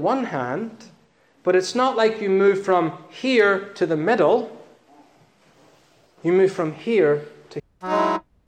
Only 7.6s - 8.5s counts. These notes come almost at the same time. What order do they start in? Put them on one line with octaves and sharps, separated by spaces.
F#3 D#4 G#3 E4